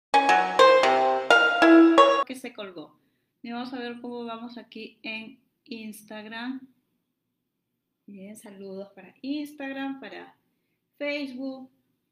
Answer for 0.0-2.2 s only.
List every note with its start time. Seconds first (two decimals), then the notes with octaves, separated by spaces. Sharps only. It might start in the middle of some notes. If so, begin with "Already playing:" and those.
0.14 C#4
0.29 F#3
0.59 C5
0.83 C3
1.30 F5
1.62 E4
1.98 C#5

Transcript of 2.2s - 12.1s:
que se colgó. Y vamos a ver cómo vamos aquí en Instagram. Bien, saludos para Instagram, para Facebook.